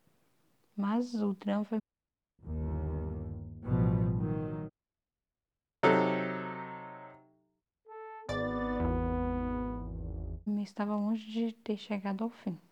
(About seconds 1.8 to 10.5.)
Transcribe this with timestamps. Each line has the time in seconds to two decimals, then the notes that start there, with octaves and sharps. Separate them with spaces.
2.41 G1 D#2
3.66 A1 B2 F3 G3
4.19 D#3 F#3
5.83 C3 F#3 D#4 G4 A4
7.88 A4
8.29 G#1 B3 D5 A6
8.80 G#1 E2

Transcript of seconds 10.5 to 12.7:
estava longe de ter chegado ao fim.